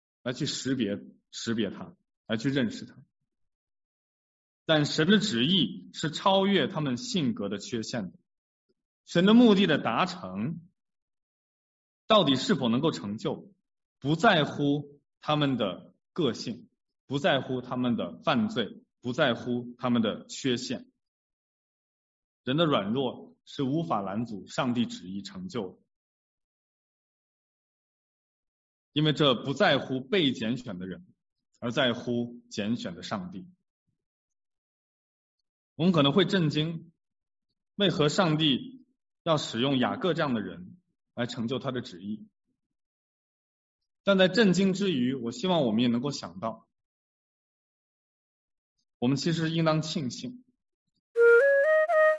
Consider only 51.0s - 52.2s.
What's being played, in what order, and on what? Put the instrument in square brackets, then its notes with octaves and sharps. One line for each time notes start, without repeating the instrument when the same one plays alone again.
[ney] A#4
C#5
D#5
F5
D#5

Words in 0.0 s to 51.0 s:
来去识别识别他，来去认识他。但神的旨意是超越他们性格的缺陷的，神的目的的达成，到底是否能够成就，不在乎他们的个性，不在乎他们的犯罪，不在乎他们的缺陷，人的软弱。是无法拦阻上帝旨意成就的。因为这不在乎被拣选的人，而在乎拣选的上帝。我们可能会震惊，为何上帝要使用雅各这样的人来成就他的旨意？但在震惊之余，我希望我们也能够想到，我们其实应当庆幸，